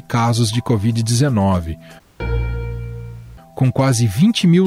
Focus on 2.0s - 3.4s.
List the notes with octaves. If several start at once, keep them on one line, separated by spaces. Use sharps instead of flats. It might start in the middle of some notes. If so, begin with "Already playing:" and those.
A#1 A#4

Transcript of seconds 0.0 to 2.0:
casos de Covid-19,